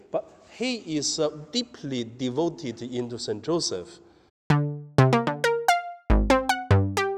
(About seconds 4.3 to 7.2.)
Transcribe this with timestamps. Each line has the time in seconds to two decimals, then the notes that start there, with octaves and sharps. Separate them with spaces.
4.50 D3
4.98 C3
5.13 A#3
5.27 D3
5.44 A#4
5.68 F5
6.10 G#1
6.30 C4
6.49 F#5
6.71 G2
6.97 G4